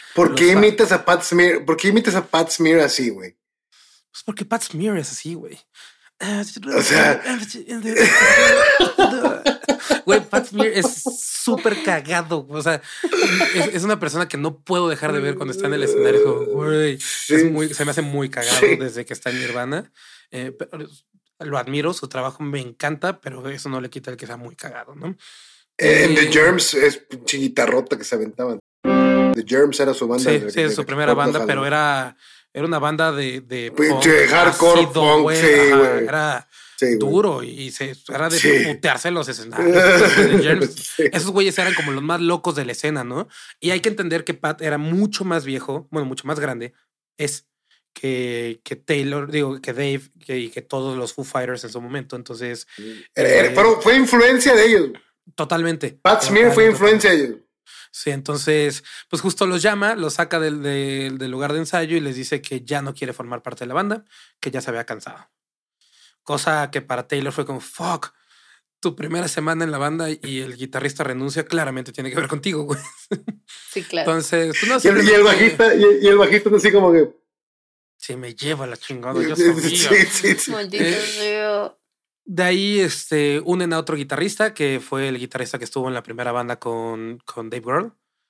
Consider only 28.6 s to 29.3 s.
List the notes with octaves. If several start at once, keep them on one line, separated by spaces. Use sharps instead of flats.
G3 C4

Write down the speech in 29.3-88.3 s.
The Germs era su banda. Sí, sí, es su primera banda, pero era, era una banda de, de punk, hardcore punk, sí, Era duro y se, era de putearse en los escenarios. Esos güeyes eran como los más locos de la escena, ¿no? Y hay que entender que Pat era mucho más viejo, bueno, mucho más grande. Es que, que Taylor, digo, que Dave que, y que todos los Foo Fighters en su momento. Entonces. Eh, fue influencia de ellos. Totalmente. Pat Smear fue influencia de ellos. Sí, entonces, pues justo los llama, los saca del, del, lugar de ensayo y les dice que ya no quiere formar parte de la banda, que ya se había cansado. Cosa que para Taylor fue como, fuck, tu primera semana en la banda y el guitarrista renuncia, claramente tiene que ver contigo, güey. Sí, claro. Entonces, pues, no, y, el, y, el, bajista, y, el bajista así como que, se me lleva la chingada, yo sabía. Sí, sí, eh, de ahí este, unen a otro guitarrista, que fue el guitarrista que estuvo en la primera banda con, con Dave Grohl.